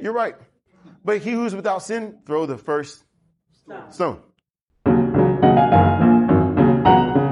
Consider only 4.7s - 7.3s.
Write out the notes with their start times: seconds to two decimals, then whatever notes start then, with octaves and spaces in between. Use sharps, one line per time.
4.86 D#2 C#3 F#3
5.14 C#2 C#3 F#3
5.42 D#2 C#3 F#3 D#5 F#5
5.57 F5 G#5
5.72 F#1 F#2 D#3 F#3 F5 G#5
5.99 A#1 A#2 F3
6.28 G#1 F#2 D#3
6.57 D#2 C#3 F#3
6.85 C#2 B2 F#3 F#5 A#5
7.15 C#3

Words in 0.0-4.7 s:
you're right, but he who's without sin, throw the first stone. stone.